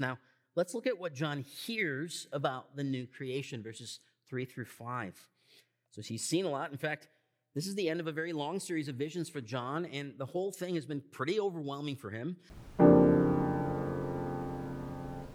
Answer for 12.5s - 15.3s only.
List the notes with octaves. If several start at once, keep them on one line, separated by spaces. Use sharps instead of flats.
F#1 F2 A#3 D4 G4